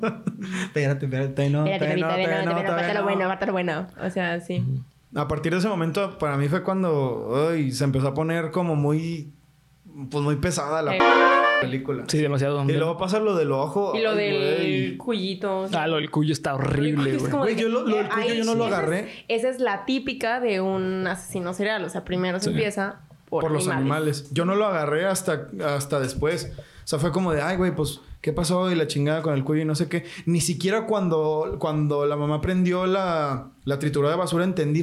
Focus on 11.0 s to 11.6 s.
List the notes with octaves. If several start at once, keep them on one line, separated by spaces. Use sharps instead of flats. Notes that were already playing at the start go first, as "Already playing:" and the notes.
Already playing: C#4 F4 A#4 D5
B4
C5
C#5
D5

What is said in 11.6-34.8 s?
película. Sí, demasiado. Y luego pasa lo del ojo. Y lo ay, del güey. cuyito. Ah, lo del cuyo está horrible, cuyo es güey. Güey, yo lo- lo del cuyo Ay, yo no lo esa es- agarré. Esa es la típica de un asesino serial. O sea, primero se Sí. empieza por, por los animales. Yo no lo agarré hasta, hasta después. O sea, fue como de, ay, güey, pues, ¿qué pasó? Y la chingada con el cuello y no sé qué. Ni siquiera cuando, cuando la mamá prendió la, la triturada de basura entendí.